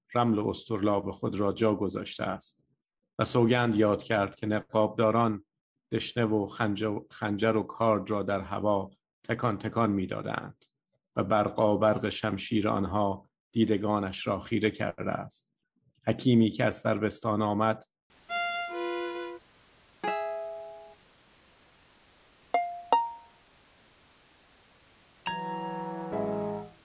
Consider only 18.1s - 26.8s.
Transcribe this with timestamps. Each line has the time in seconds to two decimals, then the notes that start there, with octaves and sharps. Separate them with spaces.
18.30 F5
18.70 F4 B4
20.04 G#4 E5
22.54 F5
22.92 A#5
25.27 E3 F#3 A#5 G#6
26.12 A1 G#3 E4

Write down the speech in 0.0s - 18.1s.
رمل و استرلاب خود را جا گذاشته است و سوگند یاد کرد که نقابداران دشنه و خنجر و کارد را در هوا تکان تکان می‌دادند و برقا برق شمشیر آنها دیدگانش را خیره کرده است. حکیمی که از سربستان آمد